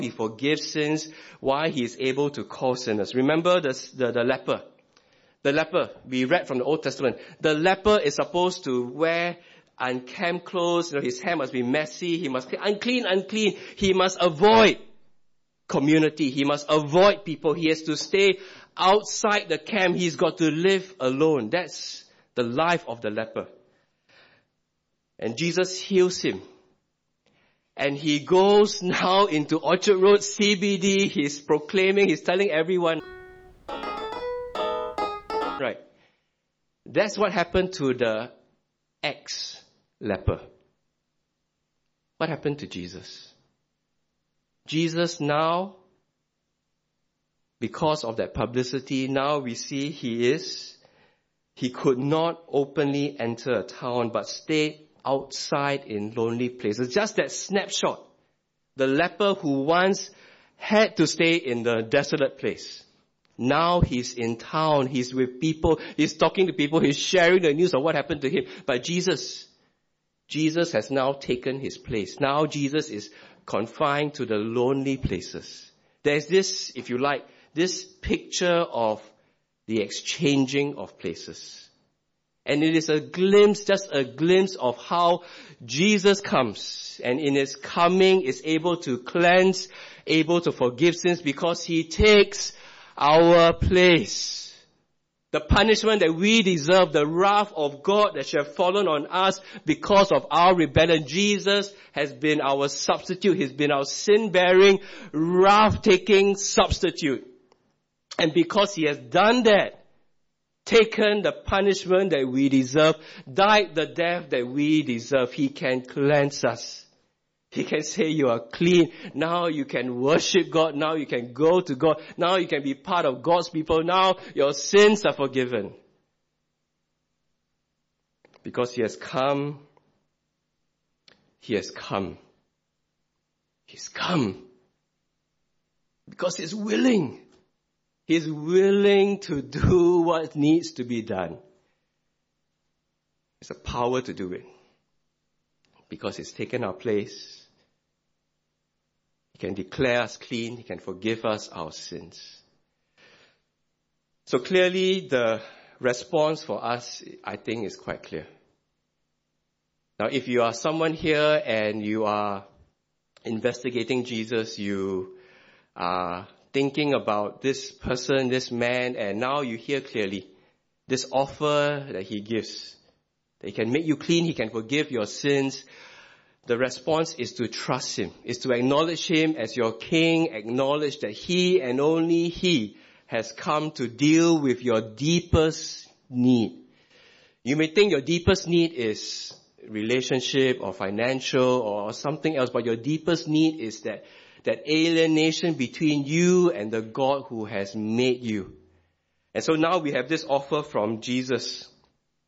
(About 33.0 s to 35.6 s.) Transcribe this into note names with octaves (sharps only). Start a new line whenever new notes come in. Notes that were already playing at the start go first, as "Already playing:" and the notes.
Already playing: F#4
F#3 A3 C#4
G#4
A4
B4
G#3 B3 E4 A4
G#4
A4
F#3 C#4 E4 G#4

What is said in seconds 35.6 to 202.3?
right? That's what happened to the ex-leper. What happened to Jesus? Jesus now, because of that publicity, now we see he is, he could not openly enter a town, but stayed outside in lonely places. Just that snapshot. The leper who once had to stay in the desolate place. Now he's in town, he's with people, he's talking to people, he's sharing the news of what happened to him. But Jesus, Jesus has now taken his place. Now Jesus is confined to the lonely places. There's this, if you like, this picture of the exchanging of places. And it is a glimpse, just a glimpse of how Jesus comes and in his coming is able to cleanse, able to forgive sins because he takes our place. The punishment that we deserve, the wrath of God that should have fallen on us because of our rebellion. Jesus has been our substitute. He's been our sin-bearing, wrath-taking substitute. And because He has done that, taken the punishment that we deserve, died the death that we deserve, He can cleanse us. He can say you are clean. Now you can worship God. Now you can go to God. Now you can be part of God's people. Now your sins are forgiven. Because He has come. He has come. He's come. Because He's willing. He's willing to do what needs to be done. It's a power to do it. Because He's taken our place he can declare us clean. He can forgive us our sins. So clearly the response for us, I think, is quite clear. Now, if you are someone here and you are investigating Jesus, you are thinking about this person, this man, and now you hear clearly this offer that he gives. That he can make you clean, he can forgive your sins, the response is to trust Him, is to acknowledge Him as your King, acknowledge that He and only He has come to deal with your deepest need. You may think your deepest need is relationship or financial or something else, but your deepest need is that, that alienation between you and the God who has made you. And so now we have this offer from Jesus